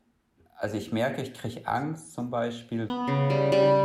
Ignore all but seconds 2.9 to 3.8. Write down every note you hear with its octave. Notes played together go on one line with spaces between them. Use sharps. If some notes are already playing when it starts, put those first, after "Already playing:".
Already playing: B3
C#3
G3
G3